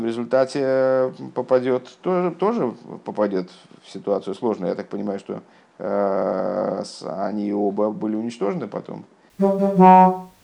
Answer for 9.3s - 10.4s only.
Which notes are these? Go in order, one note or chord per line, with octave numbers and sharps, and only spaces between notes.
G3
G3
F#3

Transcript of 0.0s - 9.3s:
в результате э, попадет, тоже, тоже попадет в ситуацию сложную. Я так понимаю, что э, они оба были уничтожены потом